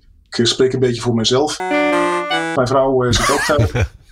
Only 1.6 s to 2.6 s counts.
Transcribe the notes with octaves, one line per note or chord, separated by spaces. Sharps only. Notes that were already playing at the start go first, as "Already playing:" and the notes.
Already playing: F#3
D4
F3
D4
E3 F#5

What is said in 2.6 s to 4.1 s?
Mijn vrouw uh, zit ook thuis.